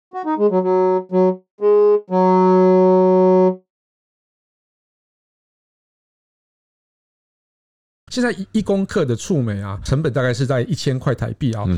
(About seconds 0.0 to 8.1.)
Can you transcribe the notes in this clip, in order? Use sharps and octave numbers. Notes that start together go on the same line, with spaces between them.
F#4
D#4
G#3
F#3
F#3
F#3
G#3
F#3